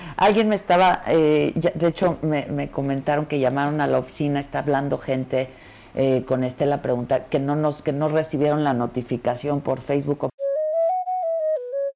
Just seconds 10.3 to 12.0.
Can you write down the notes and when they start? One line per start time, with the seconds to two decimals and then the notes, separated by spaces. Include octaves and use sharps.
10.39 C#5
10.55 D#5
10.73 E5
10.89 F#5
11.06 F#5
11.23 E5
11.39 D#5
11.56 B4
11.72 C#5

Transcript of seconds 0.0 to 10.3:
Alguien me estaba, eh, de hecho me, me, comentaron que llamaron a la oficina, está hablando gente eh, con Estela pregunta que no nos que no recibieron la notificación por Facebook o